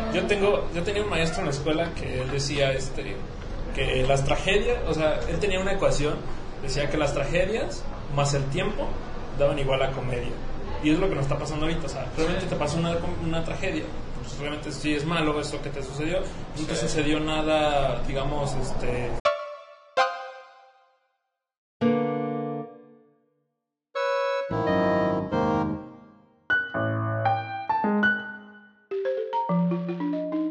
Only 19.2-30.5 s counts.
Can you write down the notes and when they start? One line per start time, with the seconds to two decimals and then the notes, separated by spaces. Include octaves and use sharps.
19.25 D5 E5 C#6 F6
19.97 C5 F5 G5 C6 D#6 F#6
21.81 D3 A#3 A#4 B4
23.95 B4 C#5 E6
24.51 A1 D#3 F3 E4
24.67 G#1 F#2 D#5
25.32 F1 D#2 G#2 D#3 A#3 A#4 C5
26.50 F#6
26.74 A1
27.25 G5
27.69 A5
27.84 G#3
28.03 F#6
28.91 G4
29.05 C5
29.17 A4
29.33 A#5
29.49 F3
29.71 F4
29.89 F4
30.00 D4
30.13 D#5
30.32 D#4